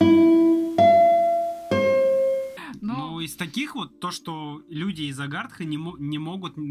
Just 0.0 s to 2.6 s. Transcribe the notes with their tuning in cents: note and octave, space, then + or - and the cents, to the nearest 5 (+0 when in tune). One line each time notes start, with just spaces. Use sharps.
E4 +5
F5 -45
C5 +35